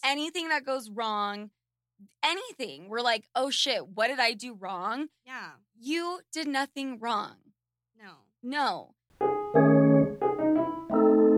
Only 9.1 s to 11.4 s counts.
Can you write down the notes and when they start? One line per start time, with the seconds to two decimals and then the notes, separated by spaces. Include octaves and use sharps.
9.21 G#4
9.54 D#3 A3 C#4 G#4 C#5
10.21 G#4
10.39 D#4
10.56 E4
10.90 A3 C4 D#4 A4